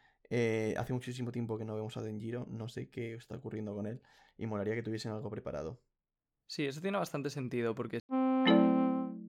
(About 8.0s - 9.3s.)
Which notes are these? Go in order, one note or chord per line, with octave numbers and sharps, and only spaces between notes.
C4
F#3 A3 E4 A4 D5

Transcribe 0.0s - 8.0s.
eh, hace muchísimo tiempo que no vemos a Denjiro. No sé qué está ocurriendo con él. Y molaría que tuviesen algo preparado. Sí, eso tiene bastante sentido, porque